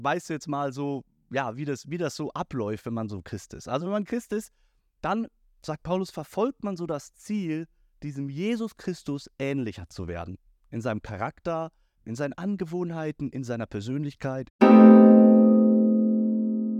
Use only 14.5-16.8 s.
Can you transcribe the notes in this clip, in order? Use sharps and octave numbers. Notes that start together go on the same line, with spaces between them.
A3 B3 C4 D#4 G4